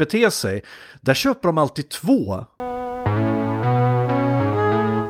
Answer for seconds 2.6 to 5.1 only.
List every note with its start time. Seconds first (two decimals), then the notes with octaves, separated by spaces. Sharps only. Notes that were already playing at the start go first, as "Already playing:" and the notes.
Already playing: B3
3.06 G#2
3.15 A2 C#4
3.63 B2 B3
4.09 B2 C#4
4.40 G#2
4.56 G#4
4.72 A2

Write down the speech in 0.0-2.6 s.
beter sig. Där köper de alltid två